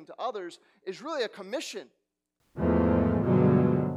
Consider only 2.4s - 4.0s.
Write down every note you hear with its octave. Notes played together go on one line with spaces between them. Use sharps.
E2 G#2 F3 G#3 A3
G2 B2 D3 F3 F#3 G#3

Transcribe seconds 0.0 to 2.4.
to others is really a commission.